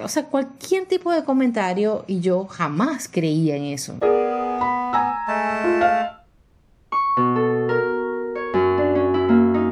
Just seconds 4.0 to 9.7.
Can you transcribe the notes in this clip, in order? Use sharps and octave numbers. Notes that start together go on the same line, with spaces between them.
B3 G#4 A#4 D5
B5
G#5 A#5 E6
G#3 A3 A5
F4
F5
C#6
B2
A4
A#4
C#5
F#2
D4
C#4
E4
A#3
D#4